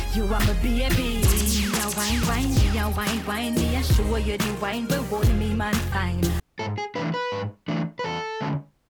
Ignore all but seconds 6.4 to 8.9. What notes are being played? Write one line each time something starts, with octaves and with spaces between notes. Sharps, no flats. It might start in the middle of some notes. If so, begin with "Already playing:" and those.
G#2 A4
G#4
E3 A3 D4 B4
B4
G#2
E3 A3 D4
B4
E2 A4
D3 G#3 C#4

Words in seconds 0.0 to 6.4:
You are my baby. Wine, wine, me a wine, wine. Me a show you the wine, but hold me man fine.